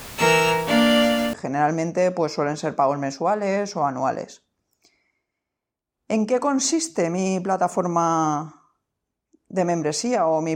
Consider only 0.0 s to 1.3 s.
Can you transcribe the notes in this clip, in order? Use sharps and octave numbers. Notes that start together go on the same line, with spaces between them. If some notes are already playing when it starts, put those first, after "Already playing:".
E3 A#4 A#5 E6
A#3 D4 D5 F5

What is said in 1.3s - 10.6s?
Generalmente pues suelen ser pagos mensuales o anuales. ¿En qué consiste mi plataforma de membresía o mi